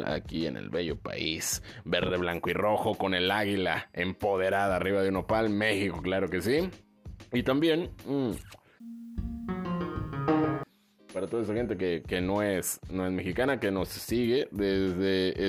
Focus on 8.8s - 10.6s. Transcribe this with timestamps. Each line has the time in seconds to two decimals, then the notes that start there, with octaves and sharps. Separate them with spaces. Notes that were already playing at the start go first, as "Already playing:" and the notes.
Already playing: A#3
9.18 A#3
9.48 F#3
9.65 F3
9.80 D#3
9.96 D#3
10.12 C#3
10.28 D#3
10.43 C#3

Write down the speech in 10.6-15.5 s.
para toda esa gente que, no, es, no es mexicana, que nos sigue desde